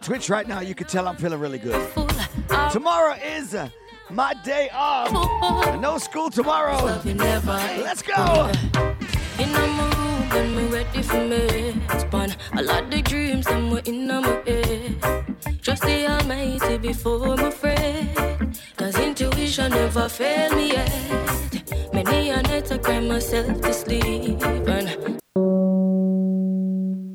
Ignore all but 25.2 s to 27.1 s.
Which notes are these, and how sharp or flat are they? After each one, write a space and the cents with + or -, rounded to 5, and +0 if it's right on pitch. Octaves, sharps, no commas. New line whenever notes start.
F#3 +35